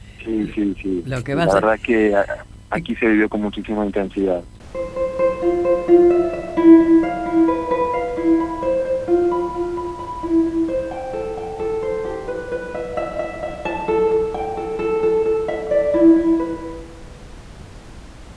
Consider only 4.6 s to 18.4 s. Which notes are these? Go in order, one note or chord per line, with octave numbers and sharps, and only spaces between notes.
C5
C5
C5
F4
C5
F4
E5
E5
E4
E4
F5
E4
B4
B4
F5
E4
B5
C5
C5
F4
B5
F4
B5
B5
E4
E4
C5
G5
A4
G5
A4
C5
G4
B4
B4
E5
E5
E5
E5
A5
A4
A4
G5
A4
A4
A4
A4
E5
D5
E4
E4
B4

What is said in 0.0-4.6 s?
Sí, sí, sí. Lo que va a la ser. verdad es que a- aquí se vivió con muchísima intensidad.